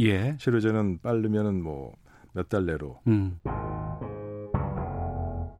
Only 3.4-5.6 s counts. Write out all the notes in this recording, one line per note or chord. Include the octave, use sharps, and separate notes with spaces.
G#1 D#2 A#2
G#2
C#2 G2 C#3 F#3
F1 E2